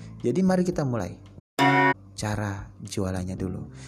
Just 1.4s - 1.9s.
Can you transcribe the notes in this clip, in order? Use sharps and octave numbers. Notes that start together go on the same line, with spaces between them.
C#3 F#4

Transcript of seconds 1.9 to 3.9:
cara jualannya dulu.